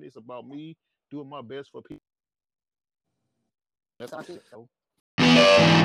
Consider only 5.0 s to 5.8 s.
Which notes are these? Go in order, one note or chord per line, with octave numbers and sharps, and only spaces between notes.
E2 B3
B4 D5
G#2 E3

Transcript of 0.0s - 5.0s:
It's about me doing my best for people. That's how it. So,